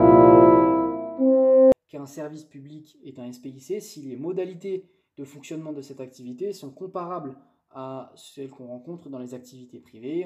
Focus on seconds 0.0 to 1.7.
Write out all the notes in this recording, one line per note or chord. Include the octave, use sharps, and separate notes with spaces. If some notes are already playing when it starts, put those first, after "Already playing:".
Already playing: C2 A#2 F3 E4
C4